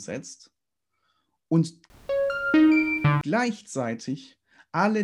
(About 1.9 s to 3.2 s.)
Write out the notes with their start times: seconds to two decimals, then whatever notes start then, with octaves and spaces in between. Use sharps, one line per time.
2.09 C#5
2.30 F6
2.54 D#4
2.72 D7
3.04 D3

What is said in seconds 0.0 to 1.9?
setzt und